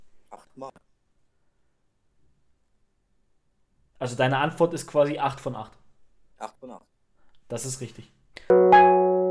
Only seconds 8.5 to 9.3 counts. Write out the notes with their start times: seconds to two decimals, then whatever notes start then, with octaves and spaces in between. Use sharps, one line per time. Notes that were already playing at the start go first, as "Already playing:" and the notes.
Already playing: F#3 B4
8.72 G#5